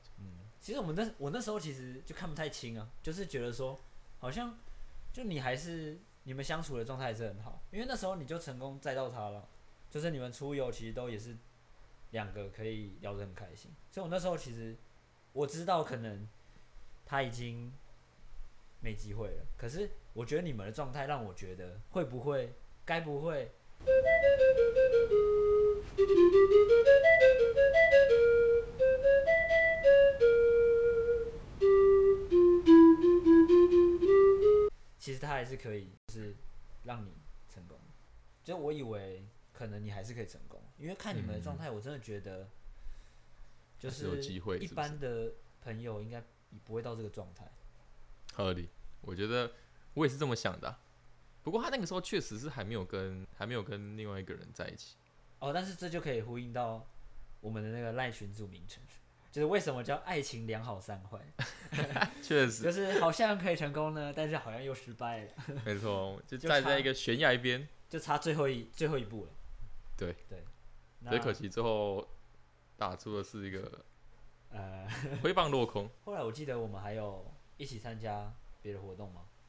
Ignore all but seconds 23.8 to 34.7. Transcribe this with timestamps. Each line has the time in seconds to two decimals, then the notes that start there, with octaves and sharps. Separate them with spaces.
23.87 C5
24.05 E5
24.22 C#5
24.39 C5
24.57 A#4
24.75 C5
24.92 A#4
25.10 G#4
25.98 G4
26.08 G4
26.15 F4
26.32 G4
26.51 G#4
26.68 A#4
26.85 C#5
27.03 E5
27.20 C5
27.39 A#4
27.56 C#5
27.73 E5
27.91 C#5
28.09 A#4
28.79 C5
29.03 C#5
29.26 E5
29.49 E5
29.84 C#5
30.20 A#4
31.61 G4
32.31 F4
32.66 E4
33.01 F4
33.24 E4
33.48 F4
33.71 F4
34.01 F4
34.06 G4
34.42 G#4